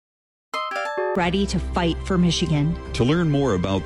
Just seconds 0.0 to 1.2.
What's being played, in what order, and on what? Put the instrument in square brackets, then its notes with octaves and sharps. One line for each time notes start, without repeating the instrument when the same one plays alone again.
[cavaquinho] D#5 C6 [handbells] E6
[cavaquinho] G4 F5 [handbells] D5 G#6
[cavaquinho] A5
[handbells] F#4 G#4 D5